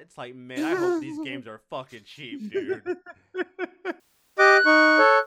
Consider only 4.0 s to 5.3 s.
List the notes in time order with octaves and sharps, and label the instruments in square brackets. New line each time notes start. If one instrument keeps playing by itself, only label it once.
[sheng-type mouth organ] G4 D#5 D6 [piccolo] F#6
[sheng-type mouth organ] D#4 C#6
A4 C#5